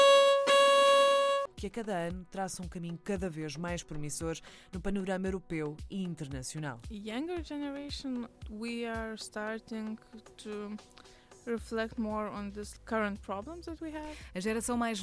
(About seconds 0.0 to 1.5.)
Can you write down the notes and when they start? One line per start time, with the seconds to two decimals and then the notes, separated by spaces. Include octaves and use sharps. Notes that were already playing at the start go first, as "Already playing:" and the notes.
Already playing: C#5
0.47 C#5